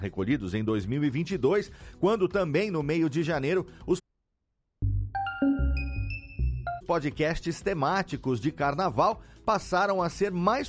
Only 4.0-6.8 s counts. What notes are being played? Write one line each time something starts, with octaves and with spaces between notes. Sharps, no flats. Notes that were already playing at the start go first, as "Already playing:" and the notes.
G1
G5
F6
C#4
C2
D#7
G1
E7
B1
F5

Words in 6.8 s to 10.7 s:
podcasts temáticos de carnaval passaram a ser mais